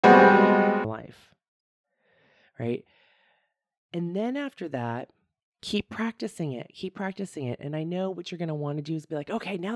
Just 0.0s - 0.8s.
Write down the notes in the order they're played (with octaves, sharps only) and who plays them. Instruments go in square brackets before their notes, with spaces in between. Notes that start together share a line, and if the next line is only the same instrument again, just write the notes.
[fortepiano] G3 G#3 B3 C4 F#4